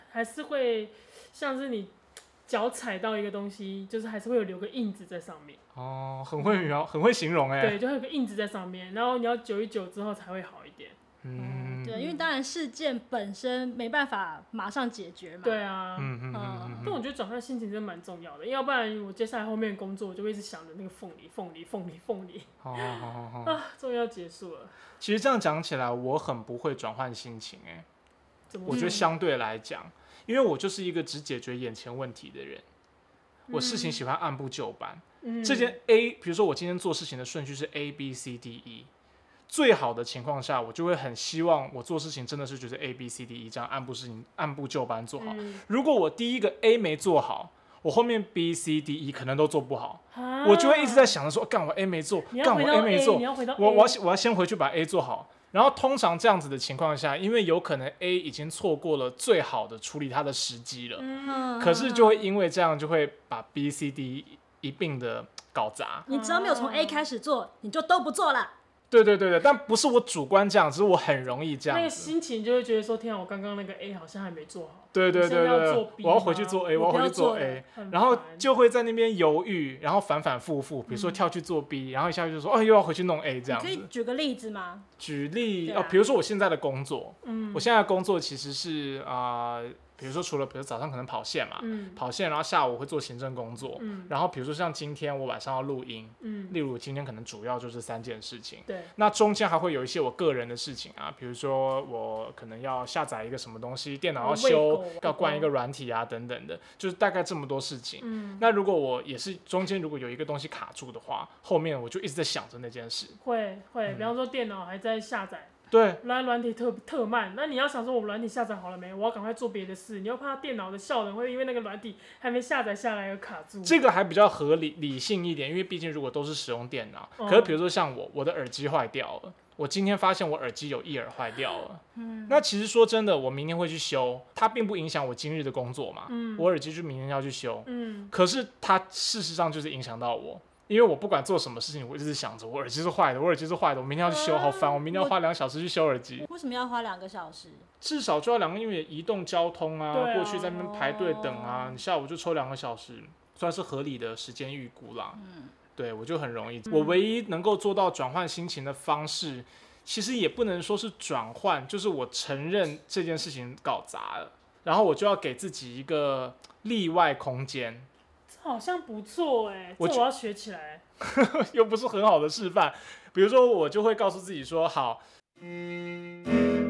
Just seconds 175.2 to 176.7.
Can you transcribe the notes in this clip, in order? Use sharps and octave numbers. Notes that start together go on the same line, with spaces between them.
F3
E2 G#3 A#3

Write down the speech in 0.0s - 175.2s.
还是会像是你脚踩到一个东西，就是还是会有留个印子在上面。哦，很会描，很会形容哎，对，就会有个印子在上面，然后你要久一久之后才会好一点。嗯，对，因为当然事件本身没办法马上解决嘛。对啊，嗯嗯嗯。但我觉得转换心情真的蛮重要的，要不然我接下来后面工作我就会一直想着那个凤梨，凤梨，凤梨，凤梨。好好好好好。啊，终于要结束了。其实这样讲起来，我很不会转换心情哎。怎么？我觉得相对来讲，因为我就是一个只解决眼前问题的人，我事情喜欢按部就班。嗯。这件 A，比如说我今天做事情的顺序是 A B C D E。最好的情况下，我就会很希望我做事情真的是觉得 A B C D E 这样按部事情按部就班做好。嗯、如果我第一个 A 没做好，我后面 B C D E 可能都做不好，啊、我就会一直在想着说，干我 A 没做，干我 A 没做，我我要我要先回去把 A 做好。然后通常这样子的情况下，因为有可能 A 已经错过了最好的处理它的时机了，嗯、可是就会因为这样就会把 B C D E 一并的搞砸。你只要没有从 A 开始做，你就都不做了。对对对对，但不是我主观这样，只是我很容易这样。那个心情就会觉得说，天啊，我刚刚那个 A 好像还没做好。对对对对，我要回去做 A，我要回去做 A，然后就会在那边犹豫，然后反反复复，比如说跳去做 B，然后一下就说，哦，又要回去弄 A 这样子。可以举个例子吗？举例哦，比如说我现在的工作，嗯，我现在的工作其实是啊。比如说，除了比如早上可能跑线嘛，嗯、跑线，然后下午会做行政工作，嗯、然后比如说像今天我晚上要录音，嗯、例如今天可能主要就是三件事情，对，那中间还会有一些我个人的事情啊，比如说我可能要下载一个什么东西，电脑要修，要关一个软体啊等等的，就是大概这么多事情。嗯、那如果我也是中间如果有一个东西卡住的话，后面我就一直在想着那件事，会会，比方说电脑还在下载。对，软软体特特慢，那你要想说，我软体下载好了没？我要赶快做别的事。你又怕电脑的效能会因为那个软体 还没下载下来而卡住。这个还比较合理理性一点，因为毕竟如果都是使用电脑，嗯、可是比如说像我，我的耳机坏掉了，我今天发现我耳机有一耳坏掉了。嗯，那其实说真的，我明天会去修，它并不影响我今日的工作嘛。嗯，我耳机就明天要去修。嗯，可是它事实上就是影响到我，因为我不管做什么事情，我一直想着我耳机是坏的，我耳机是坏的，我明天要去修，好烦，我明天要花两个小时去修耳机。为什么要花两个小时？至少就要两个，因为移动交通啊，啊过去在那边排队等啊，你下午就抽两个小时，算是合理的时间预估啦。嗯。对，我就很容易。我唯一能够做到转换心情的方式，其实也不能说是转换，就是我承认这件事情搞砸了，然后我就要给自己一个例外空间。这好像不错哎，我，这我要学起来。又不是很好的示范。比如说，我就会告诉自己说：好，